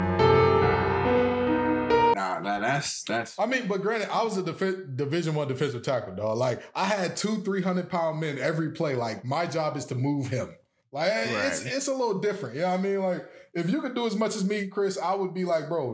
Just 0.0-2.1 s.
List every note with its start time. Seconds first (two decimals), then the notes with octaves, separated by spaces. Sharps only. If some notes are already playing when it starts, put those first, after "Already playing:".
Already playing: F#2 F3
0.19 C3 A4
0.62 C2
1.05 B3
1.47 D#4
1.90 A#4